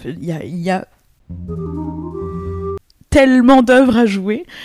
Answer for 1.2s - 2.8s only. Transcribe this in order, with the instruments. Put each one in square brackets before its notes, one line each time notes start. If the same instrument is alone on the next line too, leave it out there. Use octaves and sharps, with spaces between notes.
[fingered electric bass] F2
[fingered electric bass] E2 [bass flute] G#4
[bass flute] G4
D4
D#4
C#4
D#4
F4
G4
[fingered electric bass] F2
F2
F2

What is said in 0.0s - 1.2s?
il, y a, il y a